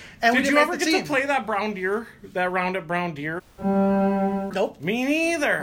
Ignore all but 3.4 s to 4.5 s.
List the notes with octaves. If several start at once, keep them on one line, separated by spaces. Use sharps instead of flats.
G3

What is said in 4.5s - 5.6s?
Nope. Me neither.